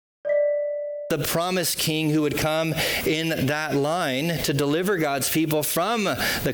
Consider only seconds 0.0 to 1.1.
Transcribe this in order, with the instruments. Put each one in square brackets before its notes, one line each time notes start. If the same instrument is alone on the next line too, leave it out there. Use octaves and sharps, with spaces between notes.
[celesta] D5 D#5 B6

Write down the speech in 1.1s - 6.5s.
the promised king who would come in that line to deliver God's people from the